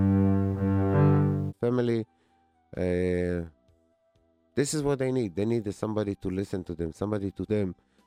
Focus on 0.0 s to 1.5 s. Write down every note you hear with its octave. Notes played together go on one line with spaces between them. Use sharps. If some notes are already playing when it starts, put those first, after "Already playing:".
Already playing: G2
G2
D3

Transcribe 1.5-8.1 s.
family. Uh, this is what they need. They need somebody to listen to them, somebody to them.